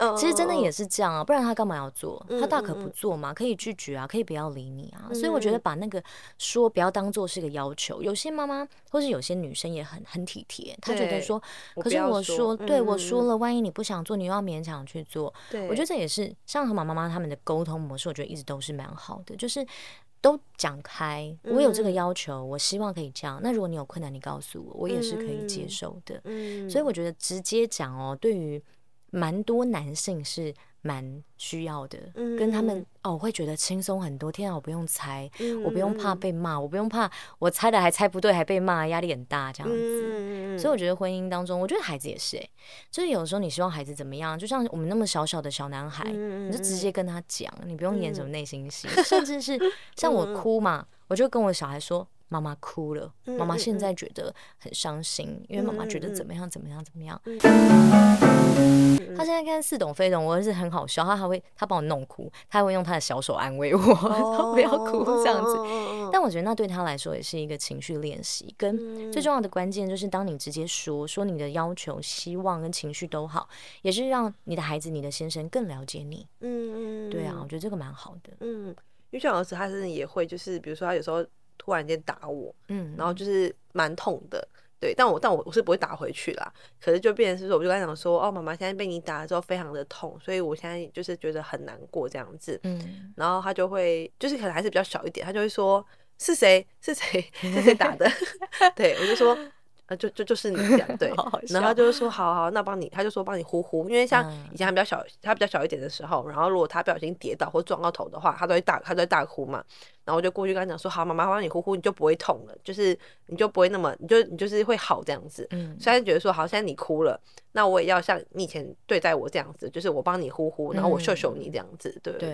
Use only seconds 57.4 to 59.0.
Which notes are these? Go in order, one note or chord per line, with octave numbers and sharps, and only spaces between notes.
A3 A#3 D4 E4 A4
E2 G2 D3 F#3 A3
G#3 A#3 B3 C#5 F#5
B2 D3 E3 F#3 A3 C4
C#3